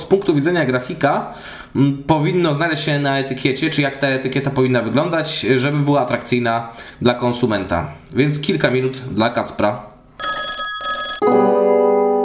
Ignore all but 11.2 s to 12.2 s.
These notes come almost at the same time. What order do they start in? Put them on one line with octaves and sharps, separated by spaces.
G#4 B3 G3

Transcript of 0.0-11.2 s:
z punktu widzenia grafika powinno znaleźć się na etykiecie, czy jak ta etykieta powinna wyglądać, żeby była atrakcyjna dla konsumenta. Więc kilka minut dla Kacpra.